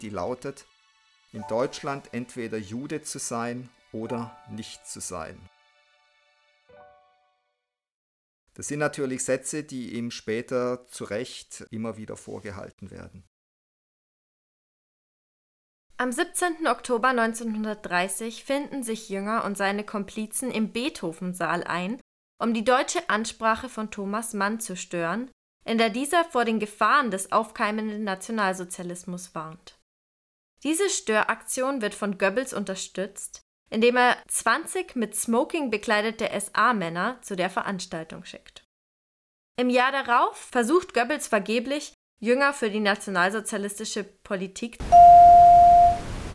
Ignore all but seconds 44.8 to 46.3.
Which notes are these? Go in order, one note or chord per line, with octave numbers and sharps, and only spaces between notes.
F5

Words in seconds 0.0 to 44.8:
die lautet, in Deutschland entweder Jude zu sein oder nicht zu sein. Das sind natürlich Sätze, die ihm später zu Recht immer wieder vorgehalten werden. Am 17. Oktober 1930 finden sich Jünger und seine Komplizen im Beethoven-Saal ein, um die deutsche Ansprache von Thomas Mann zu stören, in der dieser vor den Gefahren des aufkeimenden Nationalsozialismus warnt. Diese Störaktion wird von Goebbels unterstützt, indem er 20 mit Smoking bekleidete SA-Männer zu der Veranstaltung schickt. Im Jahr darauf versucht Goebbels vergeblich, Jünger für die nationalsozialistische Politik